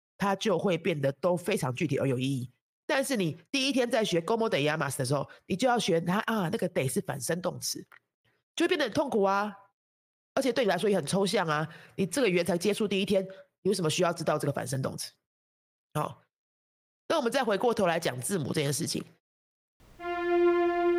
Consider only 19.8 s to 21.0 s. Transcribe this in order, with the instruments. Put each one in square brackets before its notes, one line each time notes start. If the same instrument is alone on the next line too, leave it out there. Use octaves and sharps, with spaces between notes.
[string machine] F4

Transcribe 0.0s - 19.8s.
它就会变得都非常具体而有意义。但是你第一天在学 “como de llamas” 的时候，你就要学它啊，那个 “de” 是反身动词，就会变得很痛苦啊，而且对你来说也很抽象啊。你这个语言才接触第一天，有什么需要知道这个反身动词？好，那我们再回过头来讲字母这件事情。